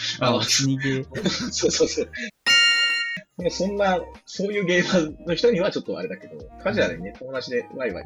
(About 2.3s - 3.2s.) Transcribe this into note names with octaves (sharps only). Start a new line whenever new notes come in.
F6 A#6 C#7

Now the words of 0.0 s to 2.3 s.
あの、死にゲー。そうそうそう。